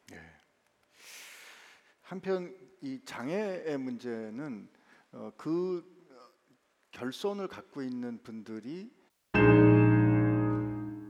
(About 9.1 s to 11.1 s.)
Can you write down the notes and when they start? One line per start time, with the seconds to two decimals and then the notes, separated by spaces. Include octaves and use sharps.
9.34 A#1 G#3 D#4 G#4 G6 E7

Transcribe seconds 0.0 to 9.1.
예. 한편 이 장애의 문제는 어, 그 어, 결손을 갖고 있는 분들이